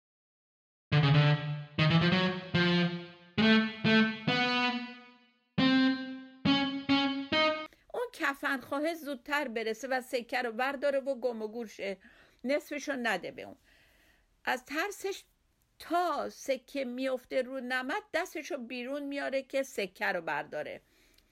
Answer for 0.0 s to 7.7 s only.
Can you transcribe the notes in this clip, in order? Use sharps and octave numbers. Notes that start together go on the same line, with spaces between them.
D3
C#3
D3
D#3
E3
F3
F#3
F3
G#3
A3
A3
B3
C4
C#4
C#4
D#4